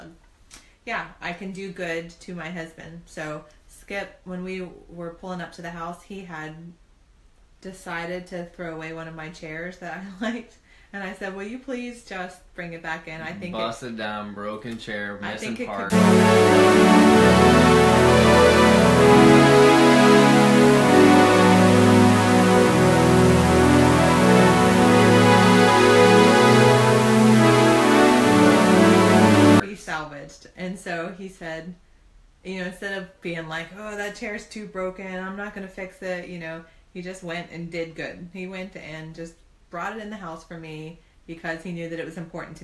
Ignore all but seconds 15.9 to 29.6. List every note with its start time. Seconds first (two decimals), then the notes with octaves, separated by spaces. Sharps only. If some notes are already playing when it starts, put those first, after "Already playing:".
Already playing: G#2 F#3 A3
16.11 A4 C#5
16.41 D4 F#4
16.73 D4 F#4
17.04 E2 B2 F#3 A3 F#4 A4
17.97 B4 D5
18.89 C#3 G#3 B3 E4 G#4
20.76 G#2 F#3 B3 D4 F#4
22.62 E2 B2 F#3
23.55 D4
23.86 E4
24.17 F#4 A4
24.48 A2 F#3 B3
24.79 G#4 B4
25.11 G#4 B4
26.34 B2 A3
27.28 E4 G#4
27.74 D4 F#4
28.20 G#2 F#3 A3 D4
28.67 E4
29.13 D4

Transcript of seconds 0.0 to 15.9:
Yeah, I can do good to my husband. So Skip, when we were pulling up to the house, he had decided to throw away one of my chairs that I liked, and I said, "Will you please just bring it back in? I think it, busted down, broken chair, I think it parts.